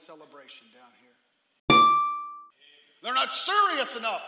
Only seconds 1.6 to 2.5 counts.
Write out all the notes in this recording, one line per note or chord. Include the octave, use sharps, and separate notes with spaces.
D6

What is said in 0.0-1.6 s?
celebration down here.